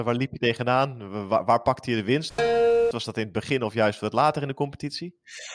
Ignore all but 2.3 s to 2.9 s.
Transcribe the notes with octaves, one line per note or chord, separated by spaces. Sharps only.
A#3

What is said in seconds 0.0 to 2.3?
Waar liep je tegenaan? Waar, waar pakte je de winst?